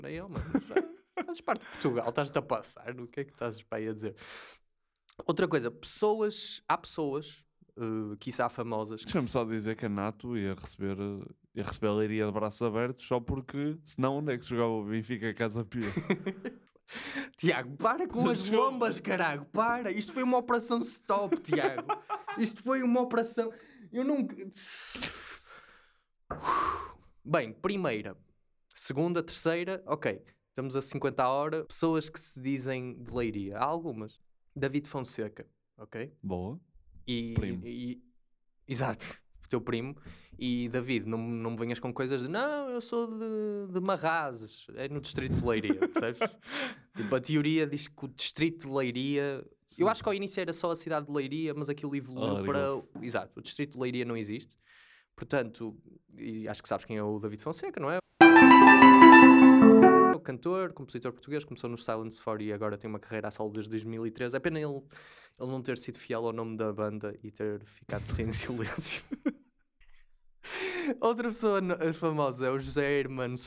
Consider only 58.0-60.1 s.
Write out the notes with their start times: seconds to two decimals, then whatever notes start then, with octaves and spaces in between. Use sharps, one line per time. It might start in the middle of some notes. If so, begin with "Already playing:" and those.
58.21 E4 G5
58.36 A5
58.42 C4
58.51 B5
58.62 G4
58.67 A5
58.82 C4 B5
59.02 E4 B5
59.12 A5
59.22 C4
59.42 C4
59.62 A3
59.82 F#4